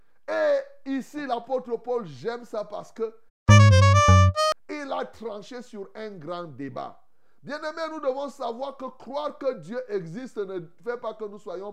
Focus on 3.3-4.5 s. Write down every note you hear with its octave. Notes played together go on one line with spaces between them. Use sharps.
G#2 D5
C#5
F#2 C5
G2 C#5
D5
F#2
D#5